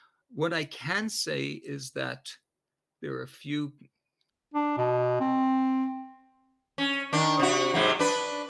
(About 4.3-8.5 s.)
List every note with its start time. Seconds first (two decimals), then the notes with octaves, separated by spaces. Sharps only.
4.54 D4
4.77 B2
5.20 C4
6.78 C#4
7.13 D#3 D4
7.40 C3 F#4
7.74 G#2 C3 F#3
7.99 D4 B4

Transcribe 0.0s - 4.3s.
What I can say is that there are a few